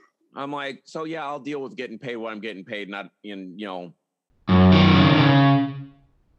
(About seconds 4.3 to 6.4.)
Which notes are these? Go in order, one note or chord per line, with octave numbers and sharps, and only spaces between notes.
F#2
D#3
C#3
C#3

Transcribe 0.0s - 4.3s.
I'm like, so yeah, I'll deal with getting paid what I'm getting paid, not in, you know,